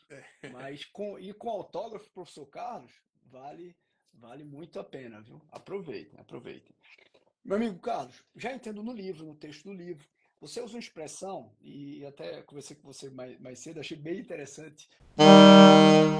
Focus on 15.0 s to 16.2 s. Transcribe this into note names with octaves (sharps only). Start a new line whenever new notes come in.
D#3 G3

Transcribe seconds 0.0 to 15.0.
É. Mas com, e com autógrafo, professor Carlos, vale, vale muito a pena, viu? Aproveitem, aproveitem. Meu amigo Carlos, já entendo no livro, no texto do livro, você usa uma expressão, e até conversei com você mais, mais cedo, achei bem interessante